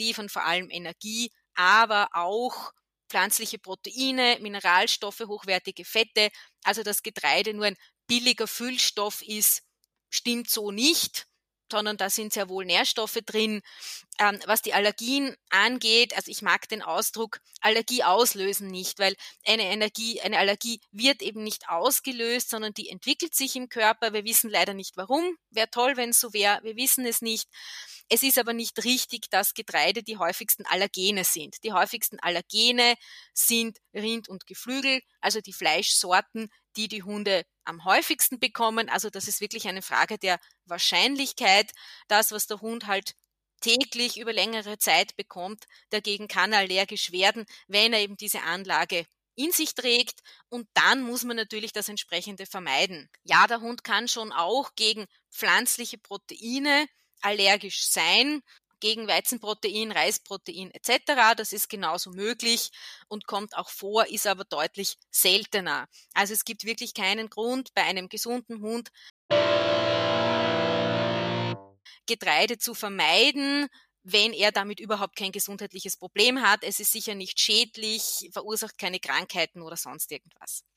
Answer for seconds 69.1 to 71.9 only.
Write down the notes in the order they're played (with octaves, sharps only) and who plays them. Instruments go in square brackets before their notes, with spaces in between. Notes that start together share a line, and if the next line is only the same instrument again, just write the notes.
[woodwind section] G2 [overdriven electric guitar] A#2 F3 [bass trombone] E4 [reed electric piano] D5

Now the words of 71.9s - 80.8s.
Getreide zu vermeiden, wenn er damit überhaupt kein gesundheitliches Problem hat. Es ist sicher nicht schädlich, verursacht keine Krankheiten oder sonst irgendwas.